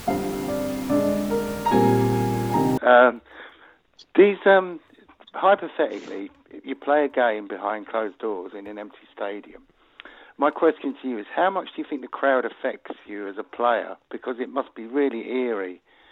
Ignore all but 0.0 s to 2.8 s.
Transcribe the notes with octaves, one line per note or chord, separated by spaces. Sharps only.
F2 D3 G3 C4 F5
D5
D3 G#3 D4 D5
A#4
A#5
A#2 G3 C4 G#5
G#5
C3 D#3 G3 A#5